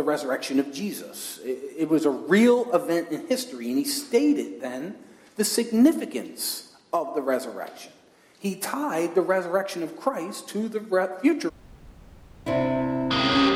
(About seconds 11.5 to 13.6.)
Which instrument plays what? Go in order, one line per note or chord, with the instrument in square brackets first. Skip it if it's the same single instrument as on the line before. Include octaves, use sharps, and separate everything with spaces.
[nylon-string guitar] C3 D4 E4
[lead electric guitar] G#3 A#3 [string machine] C#4 G4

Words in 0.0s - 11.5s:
resurrection of Jesus. It, was a real event in history, and he stated then the significance of the resurrection. He tied the resurrection of Christ to the future